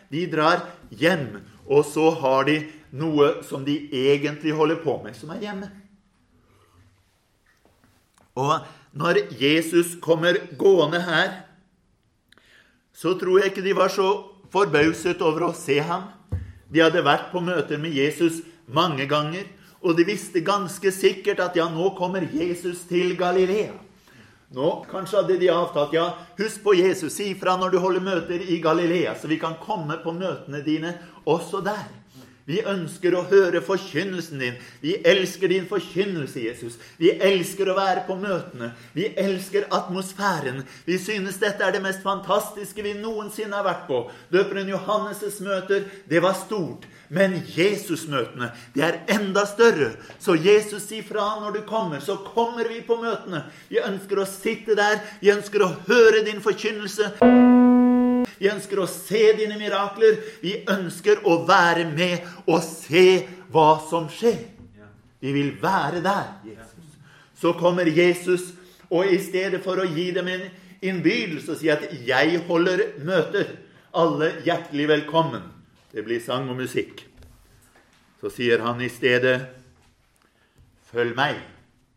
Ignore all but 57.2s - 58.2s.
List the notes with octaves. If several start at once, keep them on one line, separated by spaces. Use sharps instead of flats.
B3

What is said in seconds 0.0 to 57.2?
De drar hjem, og så har de noe som de egentlig holder på med, som er hjemme. Og når Jesus kommer gående her, så tror jeg ikke de var så forbauset over å se ham. De hadde vært på møter med Jesus mange ganger, og de visste ganske sikkert at ja, nå kommer Jesus til Galilea. Nå, Kanskje hadde de avtalt ja, husk på Jesus, si fra når du holder møter i Galilea, så vi kan komme på møtene dine også der. Vi ønsker å høre forkynnelsen din. Vi elsker din forkynnelse, Jesus. Vi elsker å være på møtene. Vi elsker atmosfæren. Vi synes dette er det mest fantastiske vi noensinne har vært på. Døperen Johannes' møter, det var stort. Men Jesus-møtene, de er enda større. Så Jesus sier fra når du kommer. Så kommer vi på møtene. Vi ønsker å sitte der. Vi ønsker å høre din forkynnelse.